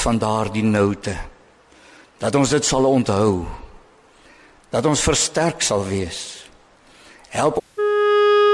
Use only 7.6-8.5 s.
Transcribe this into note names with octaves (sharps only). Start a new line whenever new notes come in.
G#4